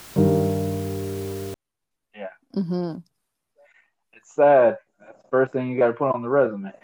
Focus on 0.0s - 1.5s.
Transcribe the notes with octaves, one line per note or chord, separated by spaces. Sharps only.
G2 D#3 G3